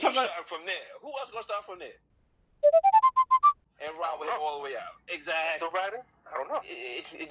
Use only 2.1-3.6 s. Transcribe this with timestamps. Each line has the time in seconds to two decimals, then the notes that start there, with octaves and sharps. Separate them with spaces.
2.64 D5
2.73 E5
2.84 G5
2.93 A5
3.03 C6
3.17 C6
3.31 C6
3.43 D6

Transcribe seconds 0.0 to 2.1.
talk about, from there. Who else gonna start from there